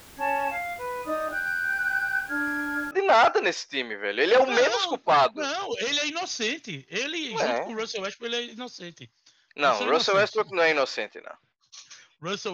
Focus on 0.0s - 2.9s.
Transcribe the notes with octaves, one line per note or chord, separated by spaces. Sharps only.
C#4 A5 G#6
F5
B4
D#4 D5 D#6
G5 F#6 G6
D4 F6 G#6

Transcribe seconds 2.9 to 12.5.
de nada nesse time, velho. Ele é o não, menos culpado. Não, ele é inocente. Ele, é. junto com o Russell Westbrook, ele é inocente. Não, Russell, Russell Westbrook não é inocente, não. Russell